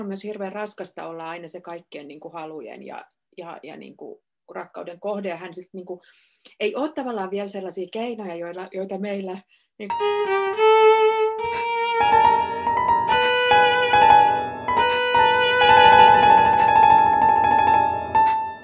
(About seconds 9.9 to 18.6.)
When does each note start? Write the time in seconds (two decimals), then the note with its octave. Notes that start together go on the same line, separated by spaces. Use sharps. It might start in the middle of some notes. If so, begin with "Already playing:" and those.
Already playing: A#5
10.00 G#4
10.28 G4
10.56 A4
11.40 A#4
12.00 G#5
12.12 A5
12.25 A#5
12.67 A#5
12.77 B5
12.88 A#5
13.09 B4 A5
13.51 G#5
13.93 G#5
14.02 A5
14.10 G#5
14.68 B5
14.77 B4 A#5
15.15 A#5
15.19 A5
15.61 G#5
15.69 A5
15.77 G#5
15.84 A5
15.92 G#5
15.99 A5
16.08 G#5
16.14 A5
16.23 G#5
16.30 A5
16.38 G#5
16.45 A5
16.53 G#5
16.60 A5
16.68 G#5
16.76 A5
16.83 G#5
16.90 A5
16.98 G#5
17.06 A5
17.13 G#5
17.22 A5
17.29 G#5
17.36 A5
17.44 G#5
17.51 A5
17.59 G#5
17.67 A5
17.74 G#5
18.15 A5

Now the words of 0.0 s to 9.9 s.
on myös hirveän raskasta olla aina se kaikkien niin kuin halujen ja, ja, ja niin kuin rakkauden kohde. Ja hän sitten niin kuin, ei ole tavallaan vielä sellaisia keinoja, joilla, joita meillä niin